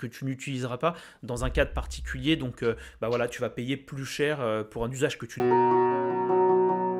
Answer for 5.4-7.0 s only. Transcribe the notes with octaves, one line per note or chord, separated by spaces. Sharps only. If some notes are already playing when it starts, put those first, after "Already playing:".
Already playing: B2 F#4
A#4
F#4
C#4
F#3
F#3
F#3
F#3